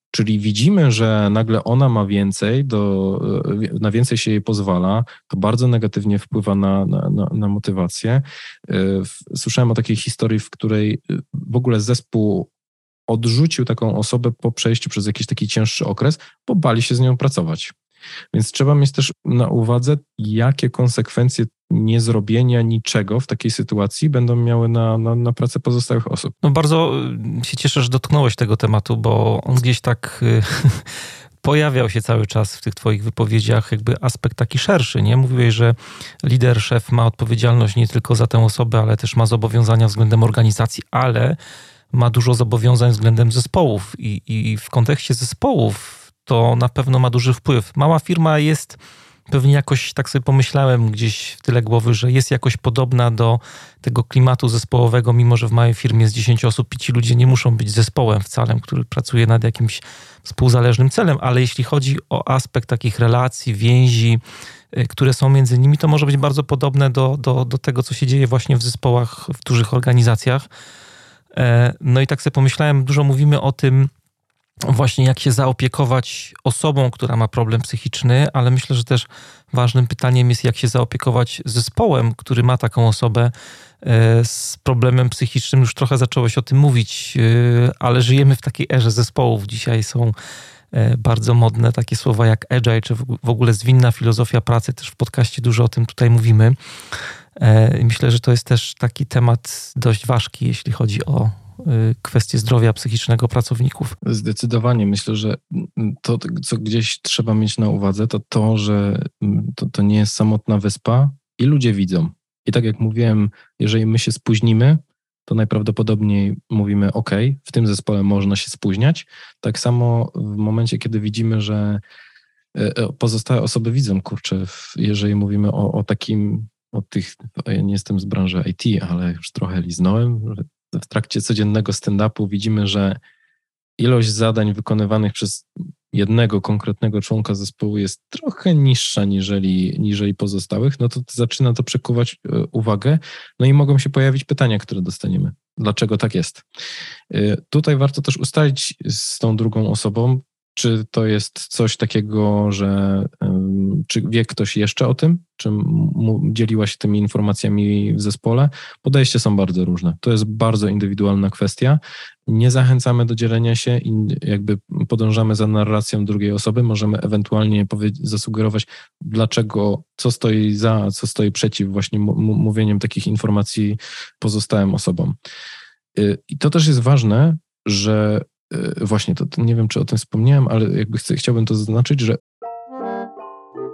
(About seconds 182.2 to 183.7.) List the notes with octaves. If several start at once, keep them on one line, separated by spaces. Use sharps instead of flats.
A#4 F5 A#5
C4
G3 A#3 D4 G4 A#4 E5 G5
G4 C5 E5 A5 C6
C3 E4 A4